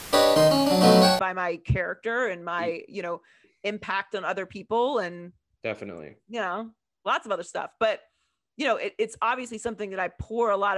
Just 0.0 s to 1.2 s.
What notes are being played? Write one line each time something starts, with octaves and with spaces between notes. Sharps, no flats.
D4 G4 B4 C#5 D#5
D#3 D#4 C6
C#4
F#3 D4
F3 F#3 A3 B3 D#4 F#4
C#5 F#5 G5 A5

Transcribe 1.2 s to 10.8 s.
by my character and mm. my, you know, impact on other people and Definitely. you know, lots of other stuff. But you know, it, it's obviously something that I pour a lot